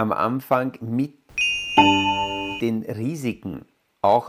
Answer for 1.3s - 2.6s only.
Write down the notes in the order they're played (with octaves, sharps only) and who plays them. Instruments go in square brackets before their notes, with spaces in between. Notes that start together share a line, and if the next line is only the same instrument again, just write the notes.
[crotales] D#7 F7
[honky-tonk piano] G2 A5 D#7 [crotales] F#7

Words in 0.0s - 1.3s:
am Anfang mit